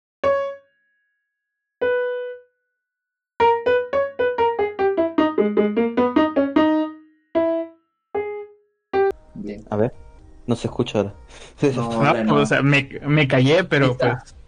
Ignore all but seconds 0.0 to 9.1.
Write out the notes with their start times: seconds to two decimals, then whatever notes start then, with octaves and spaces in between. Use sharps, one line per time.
0.24 C#5
1.81 B4
3.40 A#4
3.66 B4
3.93 C#5
4.19 B4
4.38 A#4
4.59 G#4
4.79 G4
4.97 E4
5.18 D#4
5.38 G#3
5.57 G#3
5.77 A#3
5.97 B3
6.16 D#4
6.36 C#4
6.56 D#4
7.35 E4
8.15 G#4
8.93 G4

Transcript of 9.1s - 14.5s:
bien. A ver. No se escucha ahora. No, no, ahora pues, no. o sea, me, me callé, pero pues,